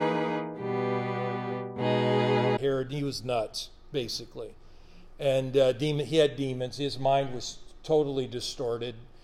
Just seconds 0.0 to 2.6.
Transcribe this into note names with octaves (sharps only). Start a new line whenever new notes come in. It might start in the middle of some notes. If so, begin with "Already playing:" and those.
Already playing: E3 A#3 D#4 G#4 B4
B2 G3 B3 G4
B2 G#3 D#4 G#4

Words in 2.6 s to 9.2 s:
Herod, he was nuts, basically. And uh, demon, he had demons. His mind was totally distorted.